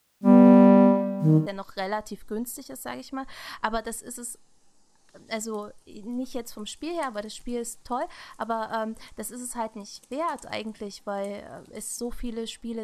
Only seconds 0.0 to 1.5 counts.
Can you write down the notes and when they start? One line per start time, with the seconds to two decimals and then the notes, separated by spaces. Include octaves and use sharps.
0.24 G3 B3
1.21 D#3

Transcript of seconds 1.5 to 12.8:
ja noch relativ günstig ist, sage ich mal. Aber das ist es, also nicht jetzt vom Spiel her, aber das Spiel ist toll, aber ähm, das ist es halt nicht wert eigentlich, weil äh, es so viele Spiele